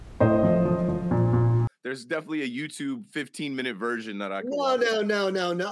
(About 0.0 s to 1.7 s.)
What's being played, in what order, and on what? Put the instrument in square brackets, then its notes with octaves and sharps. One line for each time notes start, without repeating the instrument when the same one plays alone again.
[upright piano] A2 C5 D#5
F3
F3
F3
A#2
A#2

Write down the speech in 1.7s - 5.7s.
there's definitely a YouTube 15 minute version that I can No, watch. no, no, no, no.